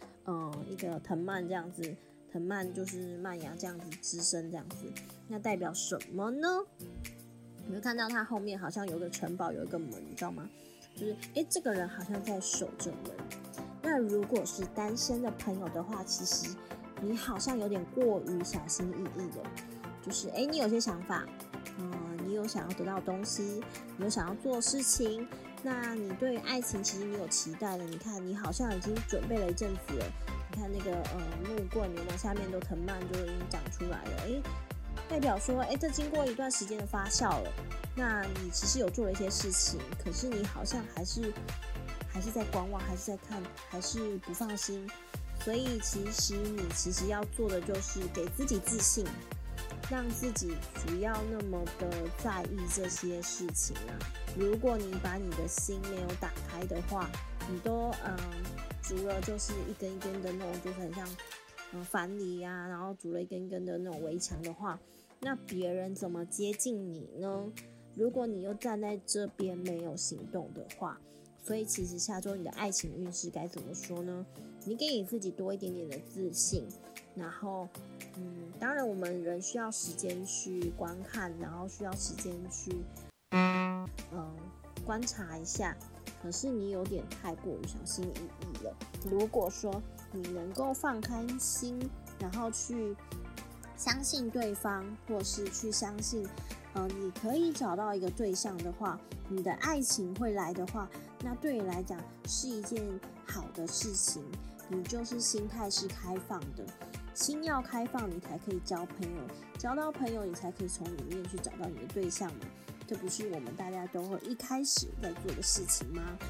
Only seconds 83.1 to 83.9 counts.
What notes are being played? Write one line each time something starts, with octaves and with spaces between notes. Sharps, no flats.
F#3